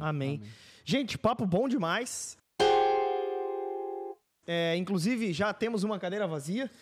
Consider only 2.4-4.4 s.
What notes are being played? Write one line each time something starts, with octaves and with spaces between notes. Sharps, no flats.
F4 G4 G#4 C5 F#5 G5